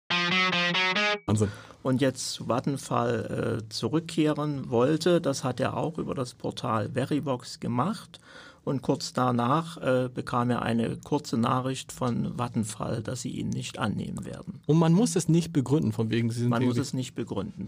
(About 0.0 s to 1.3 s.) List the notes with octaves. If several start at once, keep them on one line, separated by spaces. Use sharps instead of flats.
F3
F#3
F3
F#3
G#3